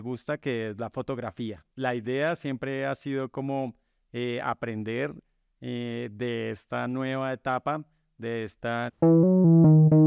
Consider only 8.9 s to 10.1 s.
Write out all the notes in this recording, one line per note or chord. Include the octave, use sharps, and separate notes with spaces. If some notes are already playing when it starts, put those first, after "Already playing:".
E3
F#3
E3
D#3
D#3